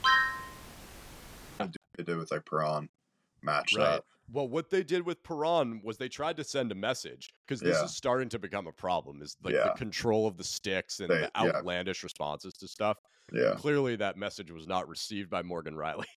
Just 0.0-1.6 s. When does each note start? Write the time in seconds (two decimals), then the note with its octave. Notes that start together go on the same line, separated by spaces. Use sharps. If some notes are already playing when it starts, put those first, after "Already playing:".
0.04 C6 E6 G6 G#6 A#6